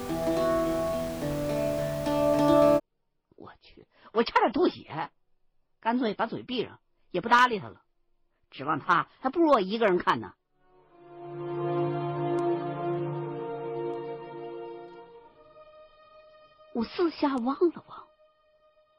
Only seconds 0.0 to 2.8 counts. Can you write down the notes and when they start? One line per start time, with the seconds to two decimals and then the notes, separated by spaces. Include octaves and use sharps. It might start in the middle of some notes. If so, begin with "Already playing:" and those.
Already playing: B3 G4
0.09 E3
0.27 E4
0.37 B3 F#4
0.65 E3
0.93 B3
1.21 D3
1.49 A3
1.78 D3
2.06 A3 D4
2.34 D3
2.39 D4
2.48 E4
2.62 A3